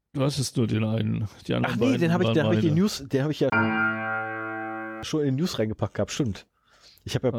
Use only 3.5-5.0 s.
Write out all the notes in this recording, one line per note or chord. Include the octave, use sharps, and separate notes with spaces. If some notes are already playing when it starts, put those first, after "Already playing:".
A2 F6 D7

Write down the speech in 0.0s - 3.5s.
Du hattest nur den einen. Die anderen Ach nee, den habe ich, den hab ich News, den habe ich ja